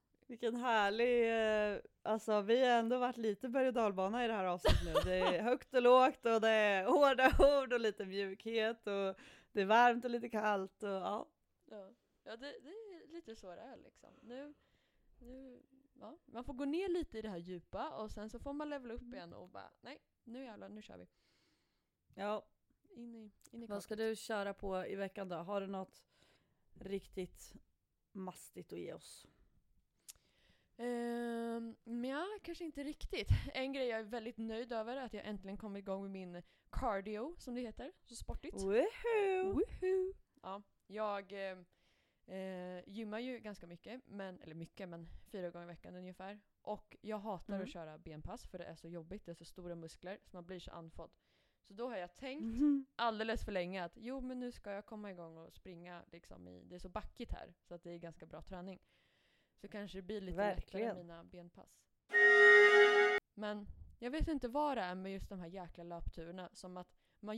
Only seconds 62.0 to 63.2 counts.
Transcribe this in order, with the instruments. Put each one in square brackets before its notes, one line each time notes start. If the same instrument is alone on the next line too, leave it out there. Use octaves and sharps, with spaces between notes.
[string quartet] G#4 F5 F#5 [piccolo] A#6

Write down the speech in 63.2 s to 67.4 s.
Men jag vet inte vad det är med just de här jäkla löpturerna, som att man